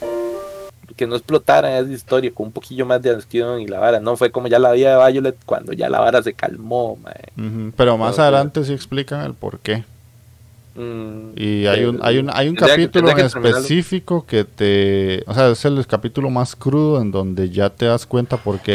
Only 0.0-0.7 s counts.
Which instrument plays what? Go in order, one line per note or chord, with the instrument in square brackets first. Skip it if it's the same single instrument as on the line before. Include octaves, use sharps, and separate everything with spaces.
[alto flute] F4 [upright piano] A#4 D5
[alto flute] G4